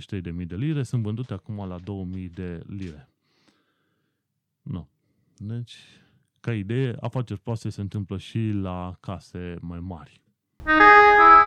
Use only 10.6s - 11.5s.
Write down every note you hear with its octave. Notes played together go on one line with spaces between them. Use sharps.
D#4
G#4
E4